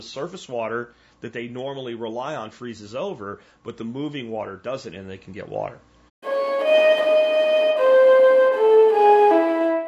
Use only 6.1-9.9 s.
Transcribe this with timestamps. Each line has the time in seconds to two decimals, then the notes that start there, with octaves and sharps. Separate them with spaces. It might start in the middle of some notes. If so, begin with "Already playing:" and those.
6.25 C#5
6.64 D#5
7.02 D#5
7.79 C5
8.54 A4
8.93 G#4
9.31 E4